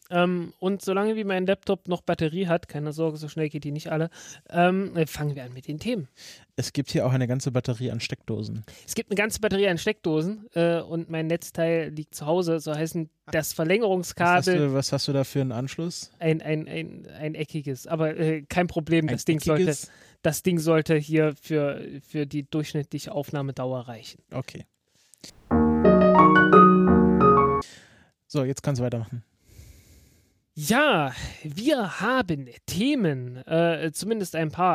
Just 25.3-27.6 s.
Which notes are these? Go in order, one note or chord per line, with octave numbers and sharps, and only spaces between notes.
D#2
F#3 D#5
D#5
A#5
D#3 C#6
F#6
F#3 D#6
D#2
C#3 D#6
C#6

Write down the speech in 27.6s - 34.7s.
So, jetzt kannst du weitermachen. Ja, wir haben Themen, äh, zumindest ein paar.